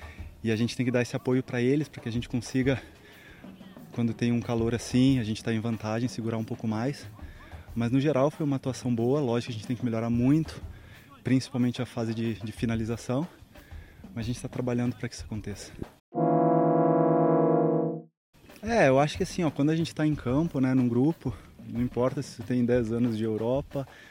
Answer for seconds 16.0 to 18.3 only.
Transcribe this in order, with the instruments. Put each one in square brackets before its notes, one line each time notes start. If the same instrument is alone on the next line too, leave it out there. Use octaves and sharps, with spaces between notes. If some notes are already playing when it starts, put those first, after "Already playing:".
[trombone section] D#3 E3 A#3 C#4 F4